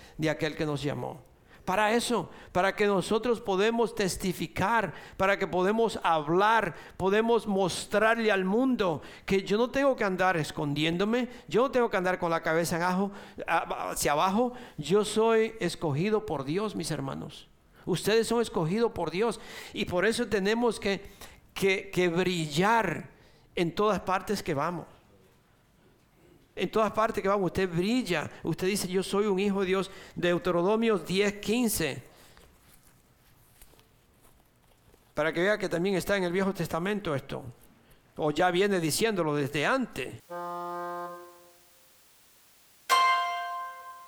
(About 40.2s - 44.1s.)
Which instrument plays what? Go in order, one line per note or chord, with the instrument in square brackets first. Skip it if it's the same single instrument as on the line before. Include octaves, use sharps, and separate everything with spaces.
[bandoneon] F3
[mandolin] C5 F5 C6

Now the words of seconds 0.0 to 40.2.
de aquel que nos llamó. Para eso, para que nosotros podemos testificar, para que podemos hablar, podemos mostrarle al mundo que yo no tengo que andar escondiéndome, yo no tengo que andar con la cabeza hacia abajo, yo soy escogido por Dios, mis hermanos. Ustedes son escogidos por Dios y por eso tenemos que, que brillar en todas partes que vamos. En todas partes que vamos, usted brilla. Usted dice, yo soy un hijo de Dios. Deuteronomio 10, 15. Para que vea que también está en el Viejo Testamento esto. O ya viene diciéndolo desde antes.